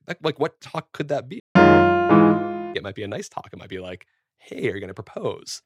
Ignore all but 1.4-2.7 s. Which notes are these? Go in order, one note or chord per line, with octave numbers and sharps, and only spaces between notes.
F#2 D#3 G#3 F4
G#2 E3 G#3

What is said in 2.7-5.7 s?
It might be a nice talk. It might be like, hey, are you gonna propose?